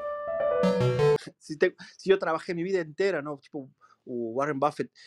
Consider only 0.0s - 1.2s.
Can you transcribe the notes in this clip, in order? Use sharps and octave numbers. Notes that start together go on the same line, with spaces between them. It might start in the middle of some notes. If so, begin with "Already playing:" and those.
Already playing: D5
E5
D5
B4
F#3
B2
D3 A4